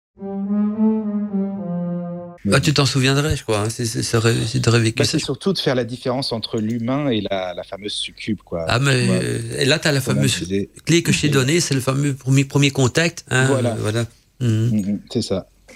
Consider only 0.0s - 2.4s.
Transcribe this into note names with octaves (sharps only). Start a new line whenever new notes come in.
G3
G#3
A3
G#3
G3
F3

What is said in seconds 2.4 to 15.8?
Ah, tu t'en souviendrais, je crois. C'est bah, C'est surtout de faire la différence entre l'humain et la, fameuse succube. Quoi. Ah, mais et là, tu as la fameuse clé que je t'ai donnée, c'est le fameux premier, premier contact. Voilà. voilà. Mhm. Mm, mm, c'est ça.